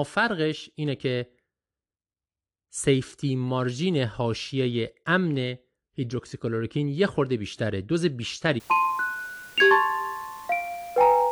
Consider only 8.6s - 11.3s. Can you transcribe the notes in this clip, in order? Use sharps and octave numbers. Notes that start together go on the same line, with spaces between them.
A5 C6 D#7
F#6
G4 G#6 C#7 F7
A5 C6 C#6 A6
F5 D7
B4 G5 G#5 A#5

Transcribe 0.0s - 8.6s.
فرقش اینه که safety margin حاشیه امن کلوروکین یه خورده بیشتره دوز بیشتری